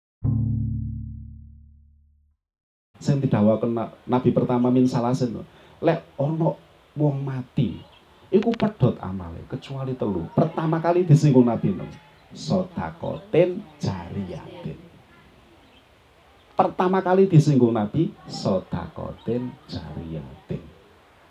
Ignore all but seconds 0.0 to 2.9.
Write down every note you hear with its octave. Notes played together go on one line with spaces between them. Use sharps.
D1 A2 C#3 C4